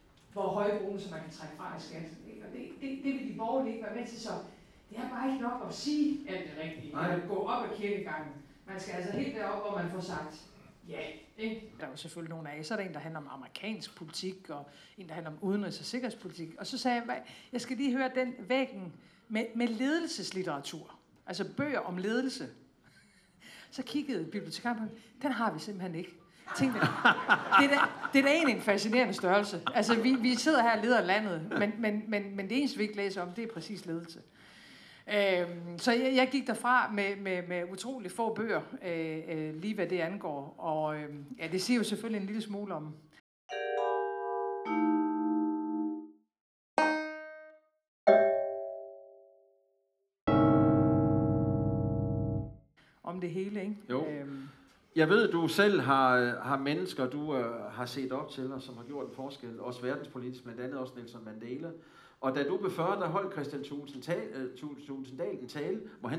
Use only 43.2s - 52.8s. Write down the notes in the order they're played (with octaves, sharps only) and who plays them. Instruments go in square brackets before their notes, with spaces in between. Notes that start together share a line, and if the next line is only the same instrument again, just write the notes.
[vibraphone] G4 G#4 A#4 D5 F5 F#5
G4 A#4 F5 G#5 B5 D6
A3 D#4 E4 G4 F5
[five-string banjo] D#4
[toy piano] G4 C#5 D#5 E5 G5
[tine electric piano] G1 C2 G#2 D#3 C#4 E5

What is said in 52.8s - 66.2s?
om det hele, ikke? Jo. Øhm. Jeg ved, du selv har, har mennesker, du øh, har set op til, og som har gjort en forskel, også verdenspolitisk, blandt andet også Nelson Mandela. Og da du blev 40, der holdt Christian øh, Thulesen Dahl en tale, hvor han